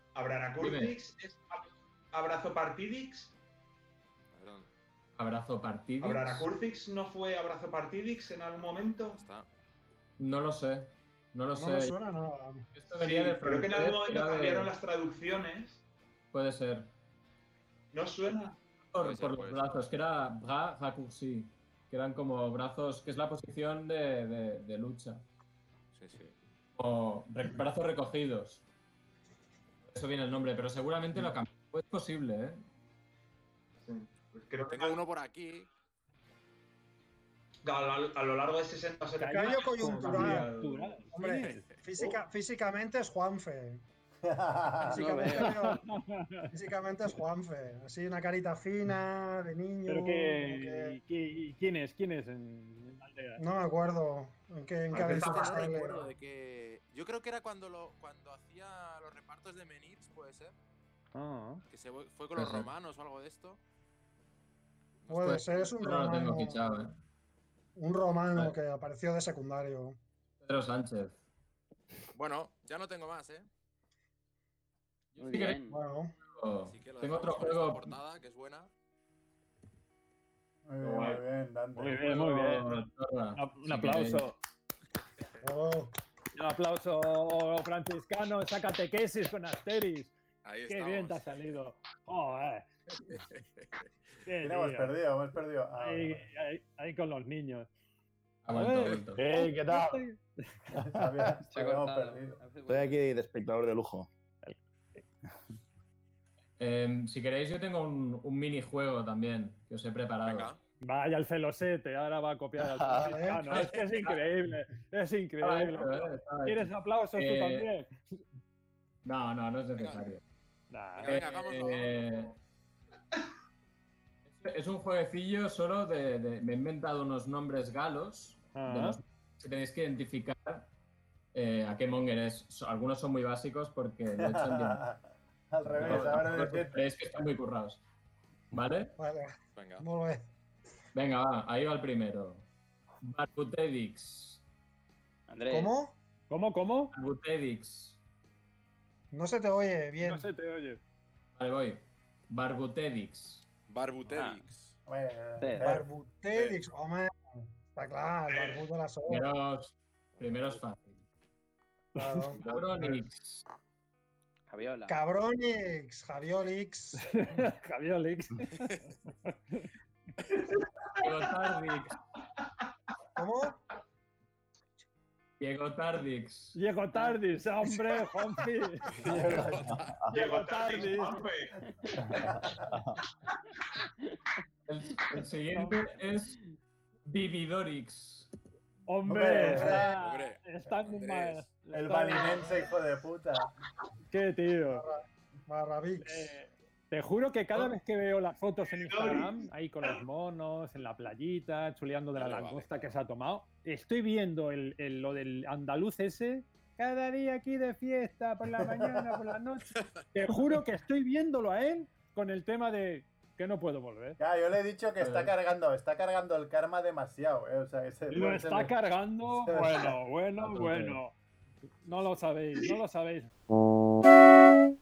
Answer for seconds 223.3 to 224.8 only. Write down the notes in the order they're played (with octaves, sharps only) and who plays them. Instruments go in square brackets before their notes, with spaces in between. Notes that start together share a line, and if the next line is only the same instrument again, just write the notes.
[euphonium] A2
[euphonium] C#4 [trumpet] F#4 [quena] E5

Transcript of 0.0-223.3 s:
¿Abraracurtix es ab- Abrazo Partidix? Abrazo partido. ¿Abraracurtix no fue Abrazo Partidix en algún momento? está. No lo sé. No lo No me sé. suena nada. Esto Sí, venía de creo que en algún momento de- cambiaron las traducciones. Puede ser. ¿No suena? Por, ser, por los brazos, que era raccourcis, que eran como brazos, que es la posición de, de- de lucha. Sí, sí. O re- brazos recogidos. Eso viene el nombre, pero seguramente lo cambió. Es posible, ¿eh? Sí. Pues creo que Tengo uno por aquí. a, lo- a lo largo de 60 o 70 Cambio años, coyuntural. Hombre, física, físicamente es Juanfe. No Físicamente, es Juanfe. Así una carita fina, de niño. Pero que, ¿quién es? ¿Quién es en? No me acuerdo en qué, en qué Ah, No de que. Yo creo que era cuando lo cuando hacía los repartos de Menirs, puede ser. Ah. Que se fue con los romanos o algo de esto. Puede ser, es un No lo tengo romano. fichado, ¿eh? Un romano Vale. que apareció de secundario. Pedro Sánchez. Bueno, ya no tengo más, ¿eh? Yo Muy sí que. Bueno, tengo- Así que lo tengo otro juego. portada, que es buena. Muy bien, muy bien, Dante. Muy bien, muy bien. Un, aplauso. oh, Un aplauso franciscano, esa catequesis con Asteris. Ahí Qué estamos. bien te ha salido. ¿Quién hemos perdido? Hemos perdido. Ah, Ahí, vale. ahí- ahí con los niños. Ha vuelto. Hey, ¿qué tal? Se habíamos perdido. Estoy aquí de espectador de lujo. Em, si queréis, yo tengo un, un minijuego también que os he preparado. Venga. Vaya el celosete, ahora va a copiar al franciscano. Es que es increíble. Es increíble. ¿eh? ¿Quieres aplausos tú Eh, también? No, no, no es necesario. Venga, venga, hagámoslo, Eh, es- es un jueguecillo solo de, de- Me he inventado unos nombres galos Ah. de los que tenéis que identificar eh, a qué monger es. Algunos son muy básicos porque lo he hecho. Al revés, ahora Pero de que Veréis que están muy currados. ¿Vale? vale, Venga. muy bien. Venga, va, ahí va el primero. Barbutedix. Andrés. ¿Cómo? ¿Cómo, cómo? Barbutedix. No se te oye bien. No se te oye. Vale, voy. Barbutedix. Barbuterix. Bueno, Sí. Barbutedix, hombre. Está claro, el barbud de la sopa. Primeros, primeros fácil. Claro. Cabronix. Javiola. Cabronix, Javiolix. Javier Olix. Diego Tardix. Diego Tardix. Hombre, Juanpi. Tarde. Juanfe. El, el siguiente es Vividorix. Hombre, Hombre, está, hombre, está mal. El Está- balinense, hijo de puta. Qué tío. Barrabix. Eh, te juro que cada vez que veo las fotos en Instagram, ahí con los monos, en la playita, chuleando de la langosta que se ha tomado, estoy viendo el, el- lo del andaluz ese. Cada día aquí de fiesta, por la mañana, por la noche. Te juro que estoy viéndolo a él con el tema de que no puedo volver. Ya, yo le he dicho que está cargando, está cargando el karma demasiado, eh. O sea, ese, Lo ese está le- cargando. Bueno, bueno, A tope. bueno. No lo sabéis, no lo sabéis,